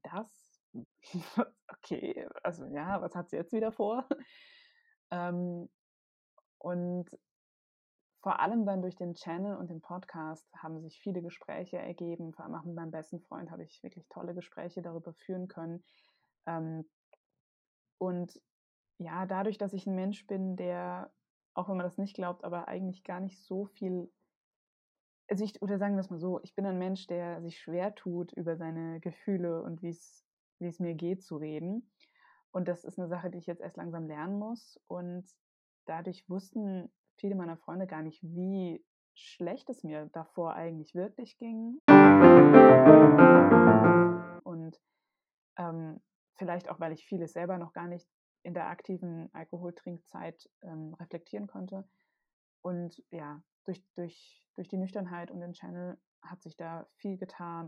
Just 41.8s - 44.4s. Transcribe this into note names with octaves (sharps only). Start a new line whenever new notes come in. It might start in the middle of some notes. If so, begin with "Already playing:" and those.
D3 G3 D4
G2
F3 C4 F4
D3
A3 C4 G4
C3
D#3 A3 D#4
D3
F3 C4
G2
F3 A#3
A2
F3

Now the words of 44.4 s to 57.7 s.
Und ähm, vielleicht auch, weil ich vieles selber noch gar nicht in der aktiven Alkoholtrinkzeit ähm, reflektieren konnte. Und ja, durch, durch, durch die Nüchternheit und den Channel hat sich da viel getan